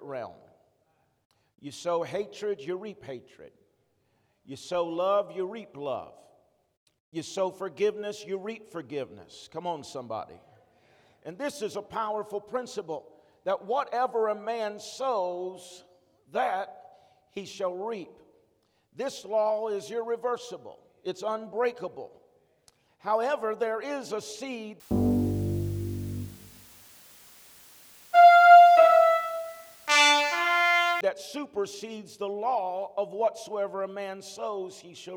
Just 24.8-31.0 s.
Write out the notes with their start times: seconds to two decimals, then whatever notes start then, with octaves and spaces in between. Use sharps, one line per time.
24.91 G1
28.14 F5
28.77 E5
29.88 D4
30.32 F4